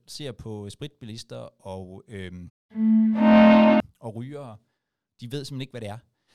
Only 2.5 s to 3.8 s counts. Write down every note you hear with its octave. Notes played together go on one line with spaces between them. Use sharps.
A3
A3 C4 D4 D#4 F4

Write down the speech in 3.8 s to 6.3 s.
og rygere. De ved simpelthen ikke, hvad det er.